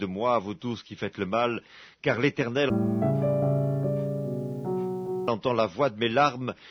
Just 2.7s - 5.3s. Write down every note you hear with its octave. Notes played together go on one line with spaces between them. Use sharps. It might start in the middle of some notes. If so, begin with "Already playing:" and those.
Already playing: A2 G3
C#3 E5
D5
C#3 E5
G3 D5
B2
F#3
F#3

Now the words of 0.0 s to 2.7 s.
de moi, vous tous qui faites le mal, car l'Éternel